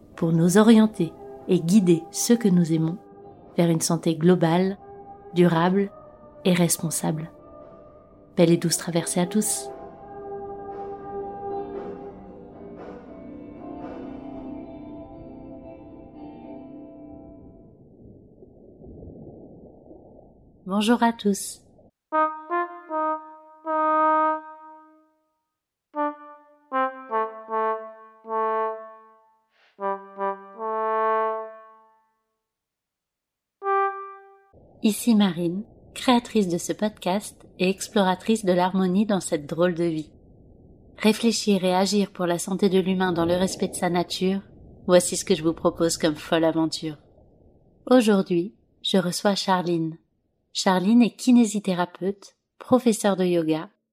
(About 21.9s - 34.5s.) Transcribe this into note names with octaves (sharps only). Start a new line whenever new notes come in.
D#4
F4
D#4
D#4
D4
C4
A3
A3
A3
G3
G3
A3
G4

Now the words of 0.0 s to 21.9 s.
pour nous orienter et guider ceux que nous aimons vers une santé globale, durable et responsable. Belle et douce traversée à tous. Bonjour à tous.